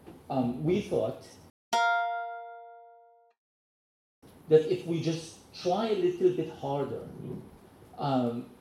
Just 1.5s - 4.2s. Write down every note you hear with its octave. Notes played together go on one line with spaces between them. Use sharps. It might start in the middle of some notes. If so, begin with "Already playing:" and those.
A#4 F5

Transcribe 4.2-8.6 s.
that if we just try a little bit harder um,